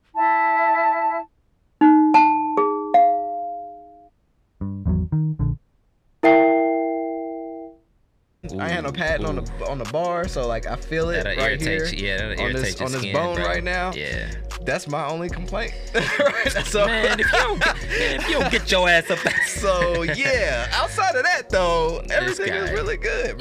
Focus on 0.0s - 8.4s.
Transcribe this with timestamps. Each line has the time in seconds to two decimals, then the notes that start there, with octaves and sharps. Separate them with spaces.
0.15 E4 A5
1.81 D#4
2.14 A5
2.57 G#4
2.94 F5
4.61 G2
4.86 G#1 E2 D3 F#3
5.12 D#3
5.39 A#1 D3
6.23 E4 A#4 E5 G5 C7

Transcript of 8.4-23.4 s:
machine. I ain't had no Ooh, padding on the on the bar, so like I feel it That'll right here you. Yeah, that'll on this on this skin, bone bro. right now. Yeah. That's my only complaint. Right? so, Man, if you don't get, man, if you don't get your ass up, so yeah. Outside of that though, everything is really good.